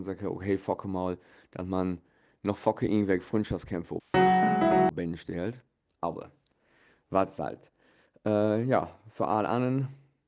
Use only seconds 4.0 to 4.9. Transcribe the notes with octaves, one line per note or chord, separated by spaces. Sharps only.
C#3 F#3 F#4
G#3
E4
C#3 F#3 F#4